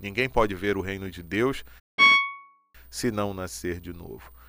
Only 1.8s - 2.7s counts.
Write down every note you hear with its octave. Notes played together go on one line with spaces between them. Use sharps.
C#6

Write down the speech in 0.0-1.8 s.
Ninguém pode ver o reino de Deus